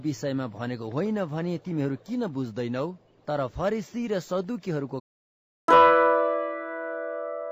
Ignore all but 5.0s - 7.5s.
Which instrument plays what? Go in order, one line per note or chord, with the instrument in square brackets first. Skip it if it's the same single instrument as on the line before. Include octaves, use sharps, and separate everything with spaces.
[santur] E4 B4 D5